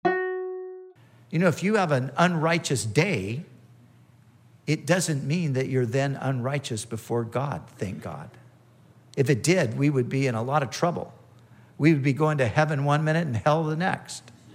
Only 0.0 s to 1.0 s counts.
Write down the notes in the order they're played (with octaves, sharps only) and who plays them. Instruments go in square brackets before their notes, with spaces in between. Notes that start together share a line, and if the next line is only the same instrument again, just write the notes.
[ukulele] F#4